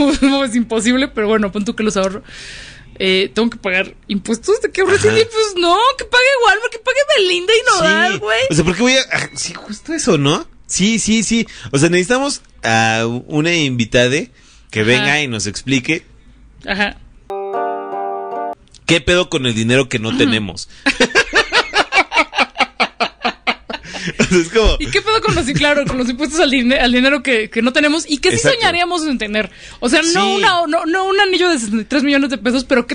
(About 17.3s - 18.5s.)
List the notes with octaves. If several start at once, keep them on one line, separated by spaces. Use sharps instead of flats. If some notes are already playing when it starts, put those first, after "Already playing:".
Already playing: G3 D#6
A#3 D4
G3
A#3 D4